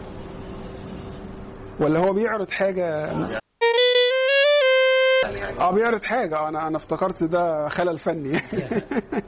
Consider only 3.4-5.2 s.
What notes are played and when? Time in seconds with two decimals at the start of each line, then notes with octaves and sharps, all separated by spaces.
3.62 A#4
3.74 A#4
3.77 B4
3.95 B4
4.11 C5
4.28 C#5
4.45 D5
4.61 C5